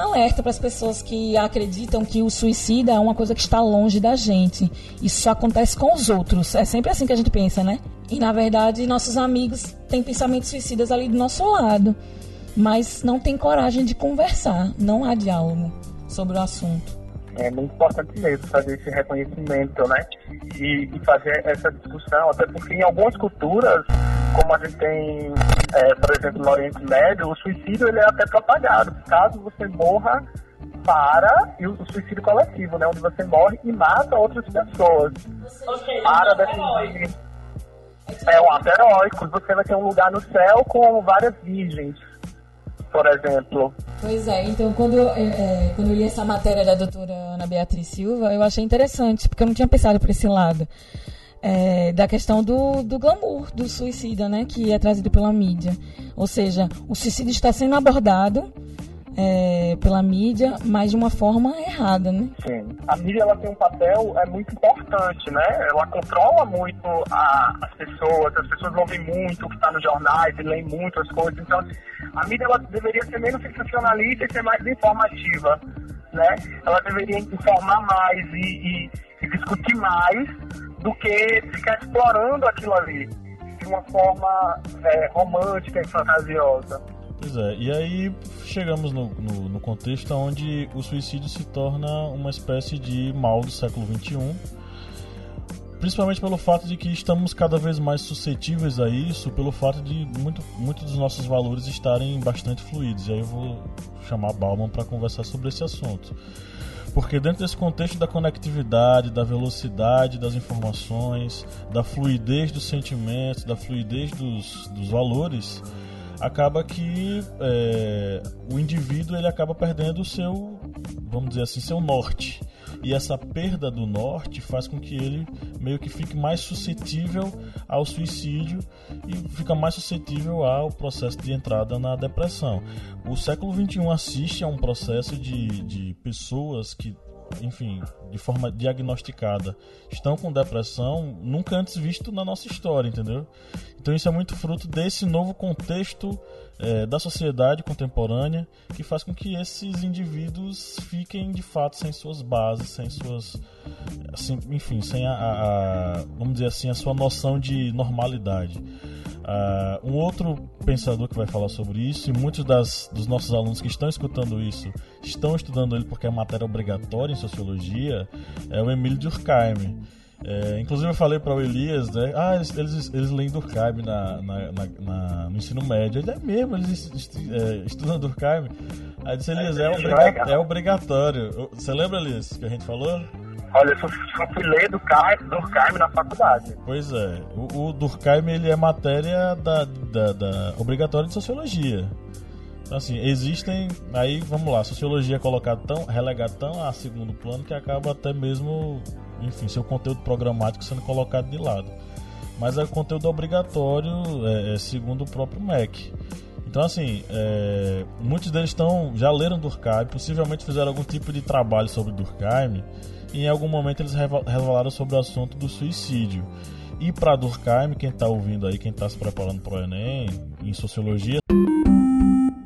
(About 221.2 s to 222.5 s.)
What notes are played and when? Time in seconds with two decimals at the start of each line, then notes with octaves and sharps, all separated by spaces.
221.30 G3 F4
221.47 D#4
221.65 G3 C4
222.00 G3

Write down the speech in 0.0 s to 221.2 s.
alerta para as pessoas que acreditam que o suicida é uma coisa que está longe da gente. Isso só acontece com os outros. É sempre assim que a gente pensa, né? E na verdade, nossos amigos têm pensamentos suicidas ali do nosso lado mas não tem coragem de conversar, não há diálogo sobre o assunto. É muito importante mesmo fazer esse reconhecimento, né? E, e fazer essa discussão, até porque em algumas culturas, como a gente tem, é, por exemplo, no Oriente Médio, o suicídio ele é até propagado. Caso você morra para e o suicídio coletivo, né? Onde você morre e mata outras pessoas. Seja, para definir. É um ato heróico. Você vai ter um lugar no céu com várias virgens por exemplo. Pois é, então quando eu, é, é, quando eu li essa matéria da doutora Ana Beatriz Silva, eu achei interessante, porque eu não tinha pensado por esse lado. É, da questão do, do glamour do suicida, né, que é trazido pela mídia. Ou seja, o suicídio está sendo abordado é, pela mídia, mas de uma forma errada, né? Sim. A mídia ela tem um papel é muito importante, né? Ela controla muito a, as pessoas, as pessoas ouvem muito o que está nos jornais e leem muito as coisas. Então, a mídia ela deveria ser menos sensacionalista e ser mais informativa, né? Ela deveria informar mais e, e, e discutir mais do que ficar explorando aquilo ali de uma forma é, romântica e fantasiosa. Pois é, e aí chegamos no, no, no, contexto onde o suicídio se torna uma espécie de mal do século XXI, principalmente pelo fato de que estamos cada vez mais suscetíveis a isso, pelo fato de muito, muito dos nossos valores estarem bastante fluidos. E aí eu vou chamar Bauman para conversar sobre esse assunto. Porque dentro desse contexto da conectividade, da velocidade das informações, da fluidez dos sentimentos, da fluidez dos, dos valores, acaba que é, o indivíduo ele acaba perdendo o seu, vamos dizer assim, seu norte. E essa perda do norte faz com que ele meio que fique mais suscetível ao suicídio e fica mais suscetível ao processo de entrada na depressão. O século XXI assiste a um processo de, de pessoas que enfim, de forma diagnosticada, estão com depressão nunca antes visto na nossa história, entendeu? Então isso é muito fruto desse novo contexto é, da sociedade contemporânea que faz com que esses indivíduos fiquem de fato sem suas bases, sem suas, assim, enfim, sem a, a, vamos dizer assim, a sua noção de normalidade. Uh, um outro pensador que vai falar sobre isso, e muitos das, dos nossos alunos que estão escutando isso estão estudando ele porque é matéria obrigatória em sociologia, é o Emílio Durkheim. É, inclusive eu falei para o Elias, né? Ah, eles, eles, eles leem Durkheim na, na, na, na, no ensino médio. Ele é mesmo, eles é, estudam Durkheim. Aí disse, Elias, é, obriga é obrigatório. Você lembra, Elias, que a gente falou? Olha, eu só, fui ler Durkheim, Durkheim na faculdade. Pois é, o, o Durkheim ele é matéria da, da, da obrigatória de sociologia. Então, assim, existem. Aí, vamos lá, sociologia é colocada tão, relegada tão a segundo plano que acaba até mesmo, enfim, seu conteúdo programático sendo colocado de lado. Mas é conteúdo obrigatório, é, é, segundo o próprio MEC. Então, assim, é, muitos deles estão já leram Durkheim, possivelmente fizeram algum tipo de trabalho sobre Durkheim, e em algum momento eles revelaram sobre o assunto do suicídio. E para Durkheim, quem está ouvindo aí, quem está se preparando para o Enem, em sociologia,